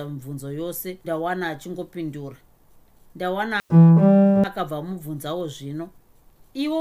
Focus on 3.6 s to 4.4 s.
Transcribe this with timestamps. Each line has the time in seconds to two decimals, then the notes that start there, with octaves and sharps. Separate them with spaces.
3.71 E3
4.00 G3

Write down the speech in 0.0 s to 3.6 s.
mibvunzo yose ndawana achingopindura. Ndawana